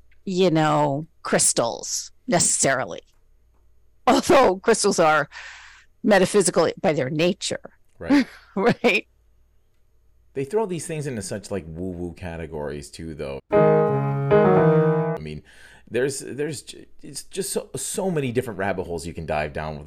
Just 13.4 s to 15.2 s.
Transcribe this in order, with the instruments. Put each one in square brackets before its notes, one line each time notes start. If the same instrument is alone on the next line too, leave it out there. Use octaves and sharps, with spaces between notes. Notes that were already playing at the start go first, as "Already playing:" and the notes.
[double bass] D#3 [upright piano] G#3
[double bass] C#3
[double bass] D#3 [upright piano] G#3
[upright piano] F#3
E3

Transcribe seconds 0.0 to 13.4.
you know, crystals necessarily. Although crystals are metaphysical by their nature. Right. right. They throw these things into such like woo woo categories too, though.